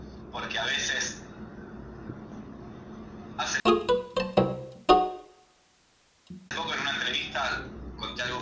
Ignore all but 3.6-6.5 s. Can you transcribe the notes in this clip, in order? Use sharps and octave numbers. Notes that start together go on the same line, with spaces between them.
A3 F4 G#4 D#6
B4
C5 A5
C2 C4
D#4 F#4 G#4 C#5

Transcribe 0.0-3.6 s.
porque a veces, hace